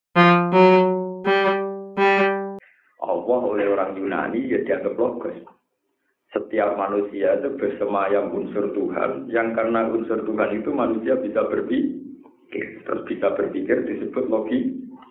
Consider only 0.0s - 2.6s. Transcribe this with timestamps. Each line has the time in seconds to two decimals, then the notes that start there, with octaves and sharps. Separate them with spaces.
0.16 F3
0.52 F#3
1.26 G3
1.98 G3